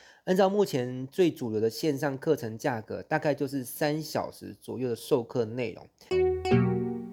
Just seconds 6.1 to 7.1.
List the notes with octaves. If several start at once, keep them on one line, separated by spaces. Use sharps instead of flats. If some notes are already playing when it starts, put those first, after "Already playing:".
E2 F#4
F#4
B2 F#3 A#3 G4